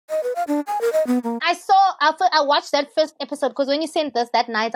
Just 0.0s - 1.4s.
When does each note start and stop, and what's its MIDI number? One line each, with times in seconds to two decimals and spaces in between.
0.10 0.23 75
0.23 0.33 71
0.36 0.43 77
0.48 0.60 62
0.67 0.81 80
0.81 0.92 70
0.93 1.05 75
1.07 1.19 59
1.24 1.38 58